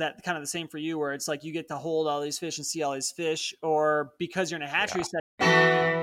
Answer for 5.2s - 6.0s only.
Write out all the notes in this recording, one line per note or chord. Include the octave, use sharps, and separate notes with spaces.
E3 B3 F#4 A4